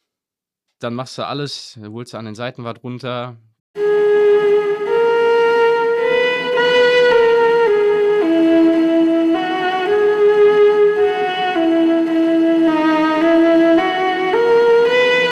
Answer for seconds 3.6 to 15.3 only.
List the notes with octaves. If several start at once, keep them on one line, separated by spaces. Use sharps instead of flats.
G#4
A#4
B4
B4
A#4
G#4
E4
E4
F#4
G#4
F#4
E4
E4
D#4
E4
F#4
A#4
B4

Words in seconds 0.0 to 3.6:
Dann machst du alles, holst du an den Seiten was runter.